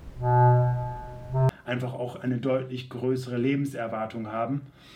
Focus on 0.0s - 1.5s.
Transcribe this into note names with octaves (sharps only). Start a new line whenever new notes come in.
B2
C3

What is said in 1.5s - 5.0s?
einfach auch eine deutlich größere Lebenserwartung haben.